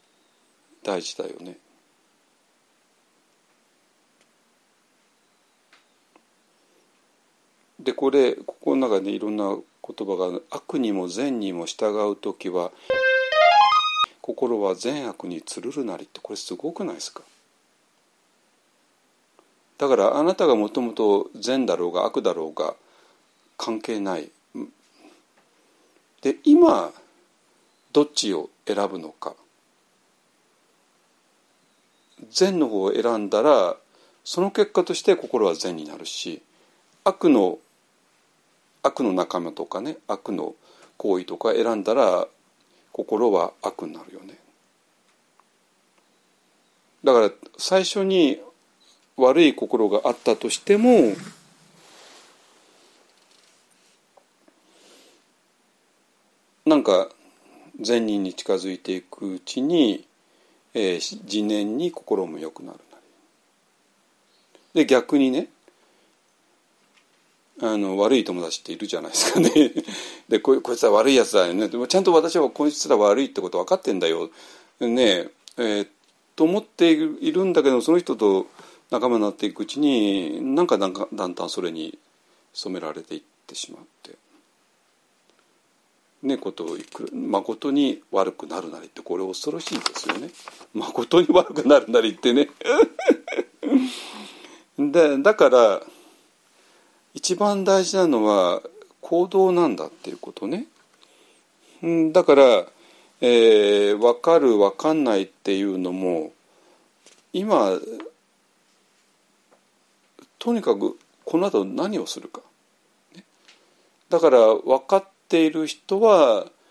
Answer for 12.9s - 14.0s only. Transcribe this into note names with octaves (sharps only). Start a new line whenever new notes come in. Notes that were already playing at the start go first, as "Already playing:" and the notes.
Already playing: C5
D#5
F5
G#5
C6
D#6